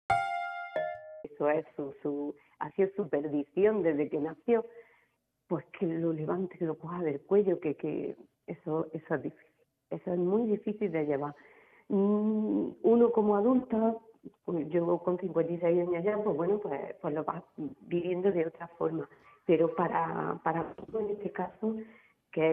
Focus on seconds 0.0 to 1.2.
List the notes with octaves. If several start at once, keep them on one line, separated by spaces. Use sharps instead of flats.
F5 G5
D#5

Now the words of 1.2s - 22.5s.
eso es su, su ha sido su perdición desde que nació pues que lo levante que lo coja del cuello que que eso eso es difícil eso es muy difícil de llevar. Mm, uno como adulta, pues yo con 56 años ya, pues bueno, pues, pues lo vas viviendo de otra forma. Pero para, para en este caso, que